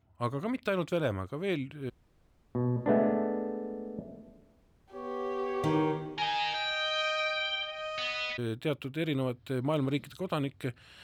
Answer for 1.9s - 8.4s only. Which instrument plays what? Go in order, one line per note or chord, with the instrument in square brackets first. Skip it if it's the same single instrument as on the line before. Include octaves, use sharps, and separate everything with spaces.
[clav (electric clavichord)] B2
G#3 A3 B3 D4
[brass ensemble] B3 C#5 [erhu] G4
[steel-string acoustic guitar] D#3
[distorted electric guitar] A#4 D#5 [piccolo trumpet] G#5
[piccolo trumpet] D#5 [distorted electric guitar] G5
[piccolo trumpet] D#5
[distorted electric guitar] B3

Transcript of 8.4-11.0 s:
teatud erinevate maailma riikide kodanikke,